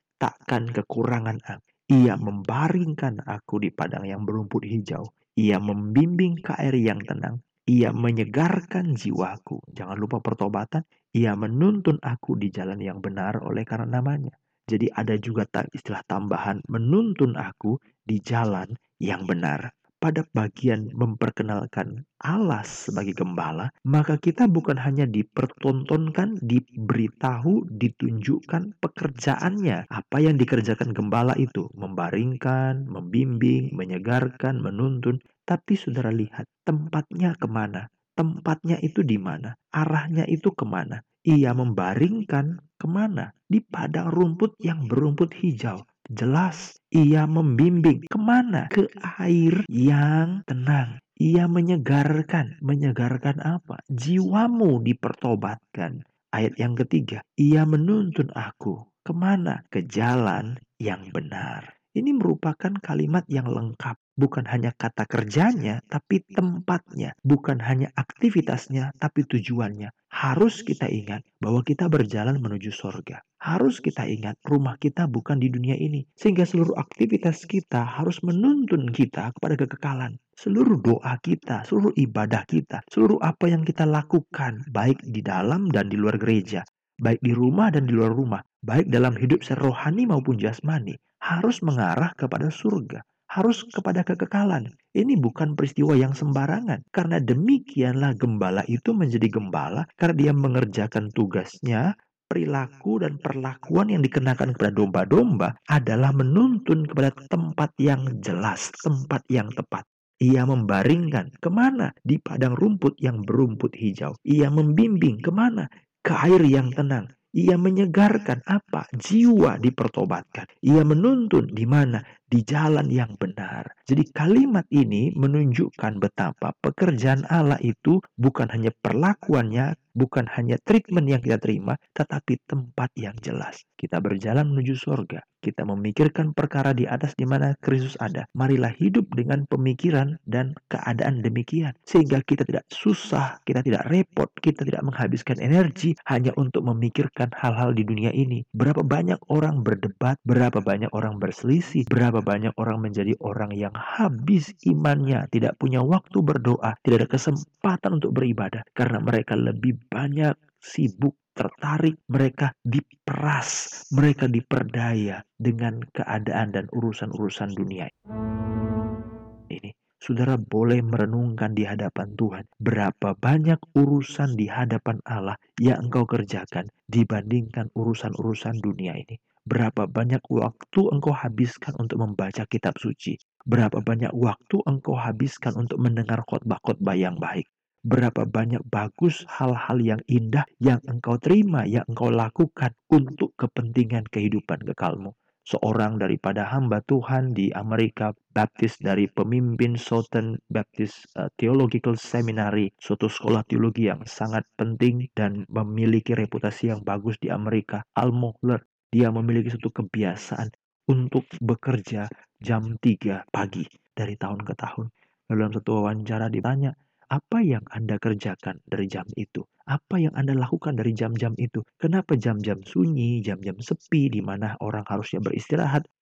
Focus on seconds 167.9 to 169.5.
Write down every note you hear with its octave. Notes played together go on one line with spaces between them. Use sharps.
B1 F#2 A2 A3 A#3